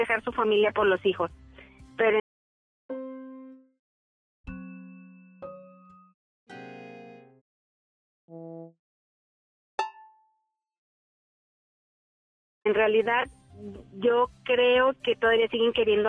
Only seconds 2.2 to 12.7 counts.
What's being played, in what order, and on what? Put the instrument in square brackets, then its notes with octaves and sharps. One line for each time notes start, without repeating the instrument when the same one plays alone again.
[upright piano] C4 C5
[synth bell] F#3 E7 [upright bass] C4
[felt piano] C#5 D#6
[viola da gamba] C3 G#4 [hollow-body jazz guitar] F#3 C4 D4 [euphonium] A#3 [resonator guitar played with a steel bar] G4 F#5
[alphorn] E3
[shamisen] A5 A#5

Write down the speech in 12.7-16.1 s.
en realidad yo creo que todavía siguen queriendo